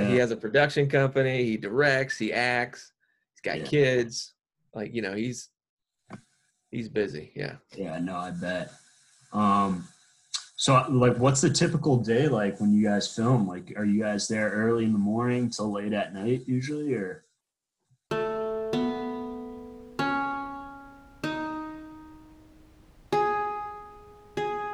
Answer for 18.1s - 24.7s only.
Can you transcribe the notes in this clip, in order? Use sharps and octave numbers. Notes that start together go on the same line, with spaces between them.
A3
B3
C#4
D#4
G#4
G#4